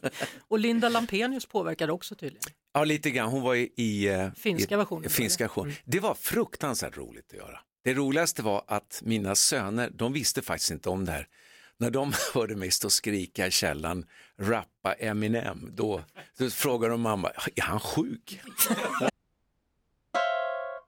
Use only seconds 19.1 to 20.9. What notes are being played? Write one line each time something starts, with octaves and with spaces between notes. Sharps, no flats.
C5 C#5 E5 F5